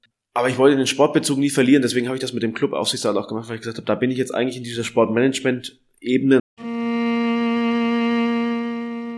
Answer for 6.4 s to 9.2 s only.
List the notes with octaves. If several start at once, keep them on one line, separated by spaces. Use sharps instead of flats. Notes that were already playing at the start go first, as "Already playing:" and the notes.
A#3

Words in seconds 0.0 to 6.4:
Aber ich wollte den Sportbezug nie verlieren, deswegen habe ich das mit dem Club Aufsichtsrat auch gemacht, weil ich gesagt habe, da bin ich jetzt eigentlich in dieser Sportmanagement Ebene